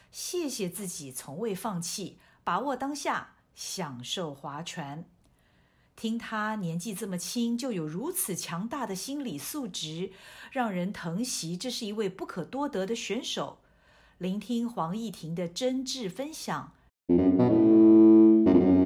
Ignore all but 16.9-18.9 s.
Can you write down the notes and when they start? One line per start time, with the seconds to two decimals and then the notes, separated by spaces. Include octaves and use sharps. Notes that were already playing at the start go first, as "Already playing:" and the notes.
17.09 F2
17.18 F#2
17.39 B2
17.50 A2
18.46 F#2
18.54 F2
18.60 F#2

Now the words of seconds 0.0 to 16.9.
谢谢自己，从未放弃。把握当下，享受划船。听他年纪这么轻，就有如此强大的心理素质，让人疼惜。这是一位不可多得的选手。聆听黄义婷的真挚分享，